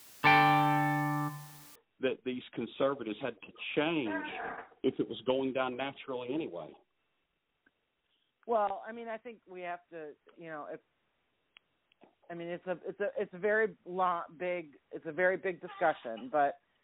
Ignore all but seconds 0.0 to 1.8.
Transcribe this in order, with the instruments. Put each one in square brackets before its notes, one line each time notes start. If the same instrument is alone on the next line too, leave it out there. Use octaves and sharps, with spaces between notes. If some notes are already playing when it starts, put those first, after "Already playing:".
[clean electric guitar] D3 A4 G5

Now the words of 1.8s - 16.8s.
that these conservatives had to change if it was going down naturally anyway? Well, I mean, I think we have to, you know, if I mean, it's a it's a it's a very long, big it's a very big discussion, but